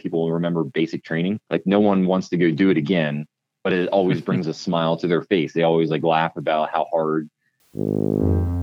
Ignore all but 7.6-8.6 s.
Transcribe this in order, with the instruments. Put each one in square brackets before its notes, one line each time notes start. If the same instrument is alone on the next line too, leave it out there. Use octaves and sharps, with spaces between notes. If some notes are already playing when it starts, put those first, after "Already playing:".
[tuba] G#1
[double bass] F2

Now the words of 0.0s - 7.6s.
People remember basic training. Like no one wants to go do it again, but it always brings a smile to their face. They always like laugh about how hard,